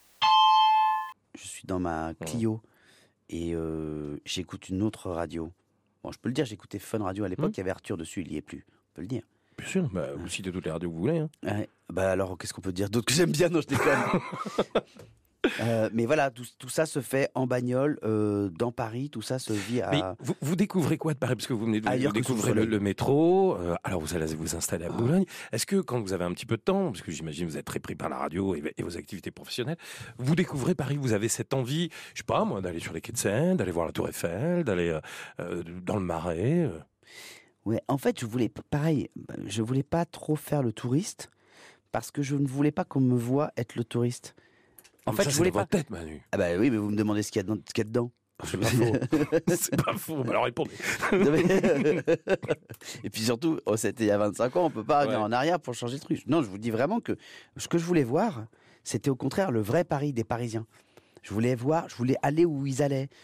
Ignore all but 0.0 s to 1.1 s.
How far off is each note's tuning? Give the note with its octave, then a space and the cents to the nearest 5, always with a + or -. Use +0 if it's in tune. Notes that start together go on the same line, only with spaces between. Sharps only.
A5 -20 C6 +0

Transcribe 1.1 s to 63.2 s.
Je suis dans ma Clio et euh, j'écoute une autre radio. Bon, je peux le dire, j'écoutais Fun Radio à l'époque, Mhm. il y avait Arthur dessus, il y est plus. On peut le dire. Bien sûr, bah, vous citez toutes les radios que vous voulez. Hein. Ouais. Bah alors, qu'est-ce qu'on peut dire d'autre que j'aime bien? Non, je déconne. Euh, mais voilà, tout, tout ça se fait en bagnole, euh, dans Paris, tout ça se vit Mais à... vous, vous découvrez quoi de Paris? Parce que vous venez de vous sous le découvrir le, métro. euh, alors vous allez vous installer à Boulogne. Est-ce que quand vous avez un petit peu de temps, parce que j'imagine vous êtes très pris par la radio et, et vos activités professionnelles, vous découvrez Paris Vous avez cette envie, je sais pas moi, d'aller sur les quais de Seine, d'aller voir la Tour Eiffel, d'aller euh, euh, dans le Marais. Ouais, en fait, je voulais, pareil, je voulais pas trop faire le touriste, parce que je ne voulais pas qu'on me voie être le touriste. En fait, ça, je voulais dans pas... votre tête, Manu. Ah bah oui, mais vous me demandez ce qu'il y a dedans. Ce qu'il y a dedans. C'est pas faux. c'est pas faux. Bah Alors répondez. Et puis surtout, oh, c'était il y a 25 ans, on peut pas revenir Ouais. en arrière pour changer le truc. Non, je vous dis vraiment que ce que je voulais voir, c'était au contraire le vrai Paris des Parisiens. Je voulais voir, je voulais aller où ils allaient.